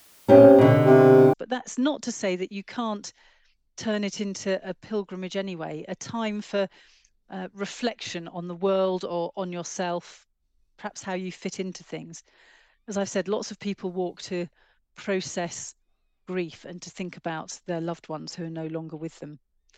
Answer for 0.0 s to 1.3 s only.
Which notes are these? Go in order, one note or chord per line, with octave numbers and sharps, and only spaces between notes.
C3 C#4 G4 C5
B2 D3
C3